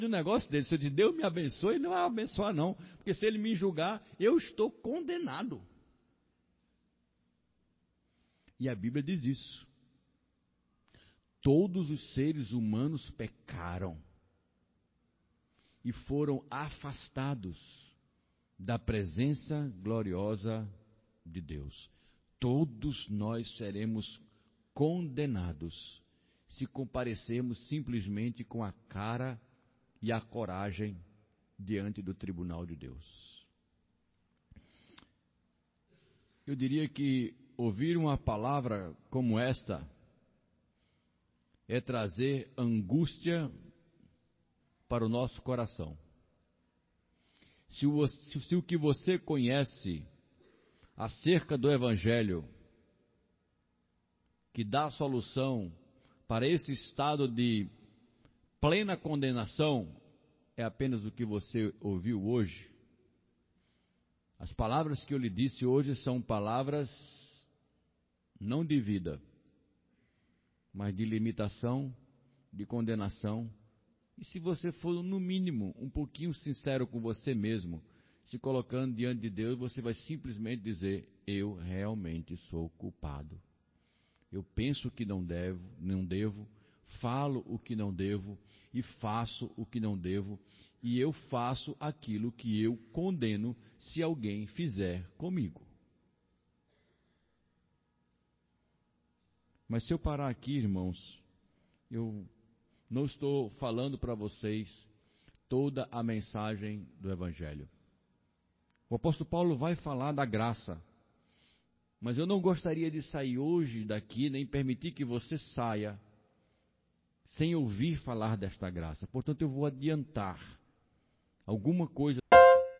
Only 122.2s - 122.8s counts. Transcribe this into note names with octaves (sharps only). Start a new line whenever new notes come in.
C5 F5